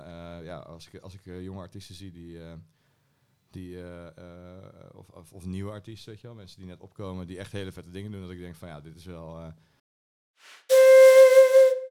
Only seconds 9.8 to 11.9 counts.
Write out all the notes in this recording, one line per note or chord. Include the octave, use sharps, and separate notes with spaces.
C5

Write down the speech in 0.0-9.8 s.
ja, als ik, als ik jonge artiesten zie die, die eh, eh, of, of, of nieuwe artiesten, weet je wel, mensen die net opkomen, die echt hele vette dingen doen, dat ik denk van ja, dit is wel eh,